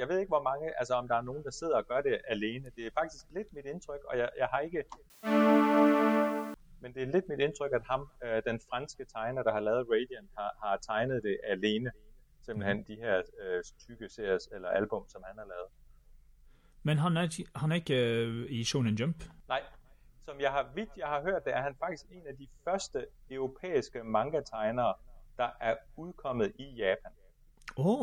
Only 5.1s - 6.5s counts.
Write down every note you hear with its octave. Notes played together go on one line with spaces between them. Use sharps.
A3 D4